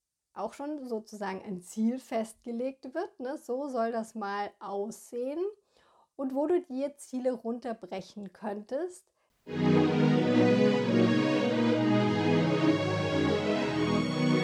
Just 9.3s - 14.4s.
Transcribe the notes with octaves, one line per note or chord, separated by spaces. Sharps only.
F#2 D#3 F#3 B3 D#4 G#4
D#3 G#3 B3 A#4
A#2 F#3 B3 D#4 B4
C#3 G#3 B3
A#2 F#3 A#3 D#4 C#5
C#3 G#3 B3 D#4
A#2 A#3 D#4 B4
B2 G#3 D#4 G#4
G#2 E3 B3 D#4
C#3 E3 G#3 D#4 C#5
G#2 D#3 F#3
F#2 D#3 G#3 C#4
C#3 G#3 B3 D#4 E5
E2 B2 G#3 D#4 C#6
D#3 F#3 B3 C#6